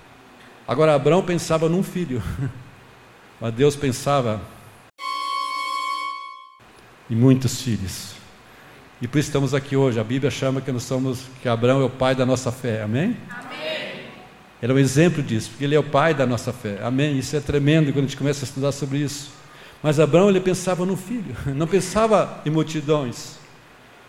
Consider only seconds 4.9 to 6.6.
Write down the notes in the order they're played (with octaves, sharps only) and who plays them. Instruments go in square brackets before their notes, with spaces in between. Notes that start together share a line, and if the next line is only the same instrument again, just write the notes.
[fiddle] C6 C#6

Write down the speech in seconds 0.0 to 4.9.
Agora, Abraão pensava num filho, mas Deus pensava